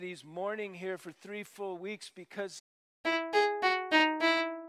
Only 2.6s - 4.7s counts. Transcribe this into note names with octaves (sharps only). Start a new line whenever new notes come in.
E4
G#4
F#4
D#4
E4